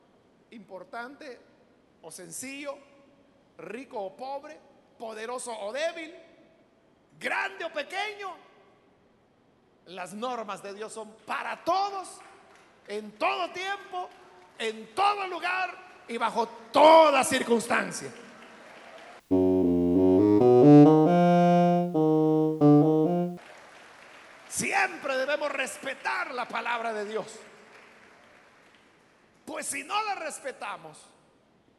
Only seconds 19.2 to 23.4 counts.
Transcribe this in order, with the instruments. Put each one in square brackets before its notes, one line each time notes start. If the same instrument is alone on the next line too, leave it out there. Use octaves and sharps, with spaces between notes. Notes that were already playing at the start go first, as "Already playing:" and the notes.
[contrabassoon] F#2
F2
F#2
G#2
B2
D3
D#3
F3
D#3
D3
D#3
F3